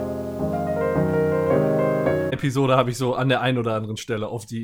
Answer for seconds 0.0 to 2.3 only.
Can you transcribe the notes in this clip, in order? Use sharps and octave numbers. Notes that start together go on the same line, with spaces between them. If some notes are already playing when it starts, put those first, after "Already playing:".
Already playing: F2 C3 F3 G#3
F2 D#3 G#3
F5
D#5
A#4
C5
F#2 D#3 F#3 A#4
A#4
C5
C5
C3 D#3 G#3 C#5
C5
F#2 D#3 F#3 C#5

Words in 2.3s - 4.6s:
Episode habe ich so an der einen oder anderen Stelle auf die